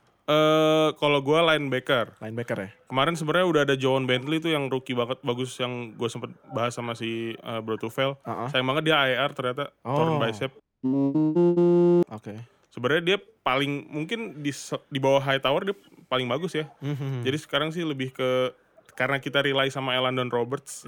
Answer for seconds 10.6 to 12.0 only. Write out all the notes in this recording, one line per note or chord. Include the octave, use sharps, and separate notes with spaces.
C3
C#3
D#3
F3
F3